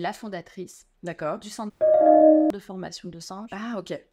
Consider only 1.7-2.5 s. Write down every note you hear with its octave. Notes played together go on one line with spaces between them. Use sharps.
D5 D#5
F5
D#4
D#5
D#4